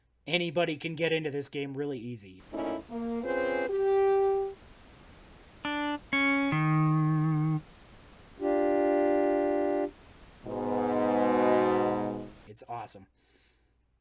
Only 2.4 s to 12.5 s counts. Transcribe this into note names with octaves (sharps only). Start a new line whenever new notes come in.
F#2 A#2 A3 C#4 D#4 E4
A#3
C4 C#4 F4 G#4 B4 C5
G4
D4
C#4
D#3
D4 F4 G4
G#2 B2